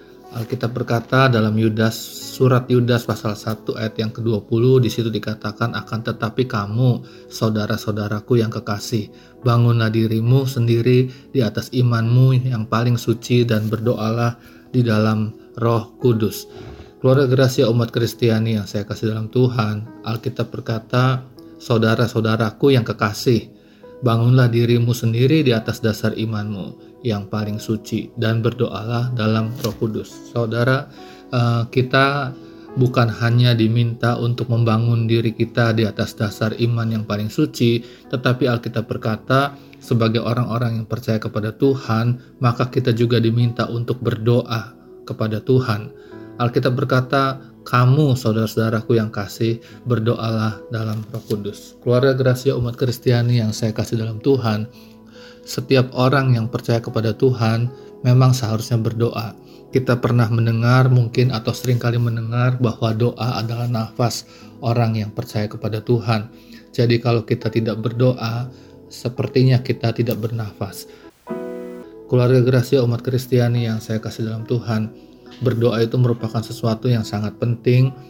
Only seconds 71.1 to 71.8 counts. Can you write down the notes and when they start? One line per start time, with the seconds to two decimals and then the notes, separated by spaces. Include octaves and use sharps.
71.27 F#3 B3 E4 B4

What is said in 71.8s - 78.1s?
Keluarga Gracia umat Kristiani yang saya kasih dalam Tuhan, berdoa itu merupakan sesuatu yang sangat penting,